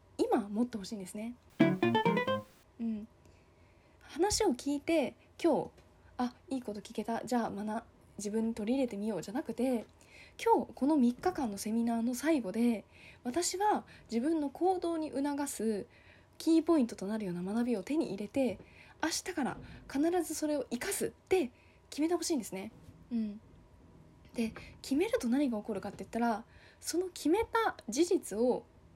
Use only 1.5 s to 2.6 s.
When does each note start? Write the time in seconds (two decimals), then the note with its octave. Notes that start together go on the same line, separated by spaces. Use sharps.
1.61 D3 F#3 E4
1.83 A#2 F4
1.95 A4
2.05 F3 G#3 A#4
2.17 B4
2.27 G#2 C5